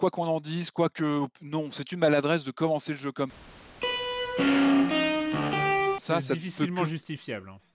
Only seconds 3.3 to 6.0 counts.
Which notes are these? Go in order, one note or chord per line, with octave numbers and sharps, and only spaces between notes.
B4
F3 C#4
D#4
D2
G4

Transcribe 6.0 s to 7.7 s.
ça. C'est difficilement justifiable. Hein,